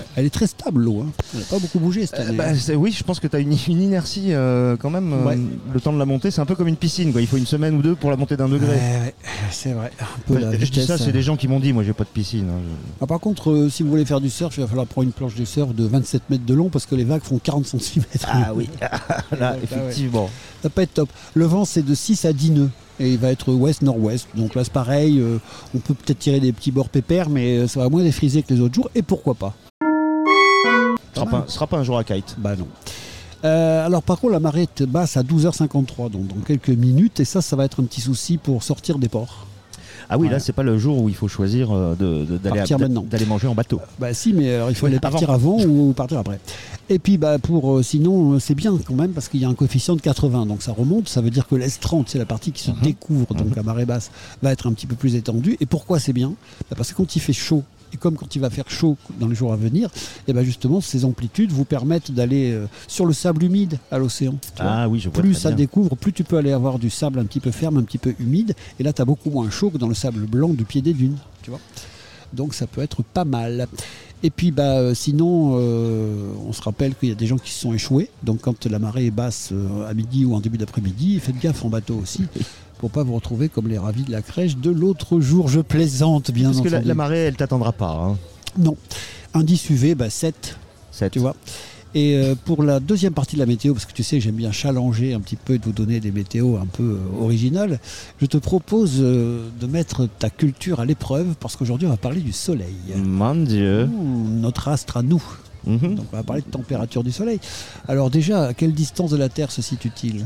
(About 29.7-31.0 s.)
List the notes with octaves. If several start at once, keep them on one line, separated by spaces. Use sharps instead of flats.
D#4
G4 C#6 B6
A#3 B4 C#6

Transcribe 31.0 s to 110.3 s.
Ce sera, pas, sera pas un jour à kite. Bah non. Euh, alors par contre, la marée est basse à 12h53, donc dans quelques minutes. Et ça, ça va être un petit souci pour sortir des ports. Ah oui, Ouais. là, c'est pas le jour où il faut choisir euh, de- de- d'aller Partir d'a- maintenant. d'aller manger en bateau. Bah si, mais alors il faut aller partir avant, ou partir après. Et puis bah pour euh, sinon euh, c'est bien quand même parce qu'il y a un coefficient de 80, donc ça remonte. Ça veut dire que l'S30, c'est la partie qui se découvre donc à marée basse, va être un petit peu plus étendue. Et pourquoi c'est bien? Bah, Parce que quand il fait chaud. Et comme quand il va faire chaud dans les jours à venir, et ben justement ces amplitudes vous permettent d'aller euh, sur le sable humide à l'océan. Ah oui, je vois Plus ça bien. découvre, plus tu peux aller avoir du sable un petit peu ferme, un petit peu humide. Et là, tu as beaucoup moins chaud que dans le sable blanc du pied des dunes. Tu vois Donc ça peut être pas mal. Et puis bah euh, sinon, euh, on se rappelle qu'il y a des gens qui se sont échoués. Donc quand la marée est basse euh, à midi ou en début d'après-midi, faites gaffe en bateau aussi. Pour pas vous retrouver comme les ravis de la crèche de l'autre jour. Je plaisante bien Parce que la, entendu. la marée, elle t'attendra pas. hein. Non. Indice UV, bah 7. Sept. Tu vois et euh, pour la deuxième partie de la météo, parce que tu sais, j'aime bien challenger un petit peu et de vous donner des météos un peu euh, originales, je te propose euh, de mettre ta culture à l'épreuve, parce qu'aujourd'hui, on va parler du soleil. Mon Dieu. Ouh, notre astre à nous. Mhm. Donc, on va parler de température du soleil. Alors, déjà, à quelle distance de la Terre se situe-t-il?